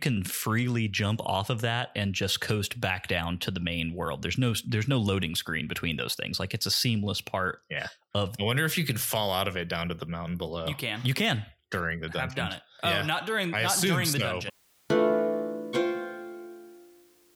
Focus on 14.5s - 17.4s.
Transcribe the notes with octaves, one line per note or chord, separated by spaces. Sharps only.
E3 A3 D4 F4
F4 C5 G5 C#6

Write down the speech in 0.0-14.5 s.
can freely jump off of that and just coast back down to the main world. There's no there's no loading screen between those things. Like it's a seamless part Yeah. of I wonder if you can fall out of it down to the mountain below You can. you can. during the dungeon. have done it. Yeah. Oh, not during I not assume during the so, dungeon.